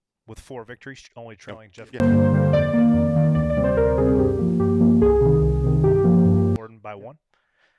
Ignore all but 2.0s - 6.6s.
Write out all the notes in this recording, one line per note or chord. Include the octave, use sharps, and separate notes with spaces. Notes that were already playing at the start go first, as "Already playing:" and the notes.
Already playing: G2 D3 G3 A#3 C5
G2
D3 G3 A#3
F2 D5
D#3 A#3
F2
D#3 A#3
D2 D5
D5
C3 G3 C4
C5
D2 A#4
C3 G3 C4 G#4
G2 G4
F3 A#3
G2 G4
F3 A#3
C2 G#4
C3 D#3
C2
C3 D#3
G2 G4
F3 A#3
G2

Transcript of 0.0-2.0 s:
with four victories, only trailing Jeff Yeah.